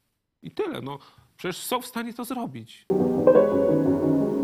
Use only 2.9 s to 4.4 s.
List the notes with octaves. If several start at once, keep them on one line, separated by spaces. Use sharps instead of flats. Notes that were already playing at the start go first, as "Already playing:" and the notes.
Already playing: E2 D#3 F#3 G4
E2
E2
C5
G#3 B4 C#5
F#2
D#3
F#2
D#3
G#3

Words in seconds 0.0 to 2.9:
I tyle. No, przecież są w stanie to zrobić.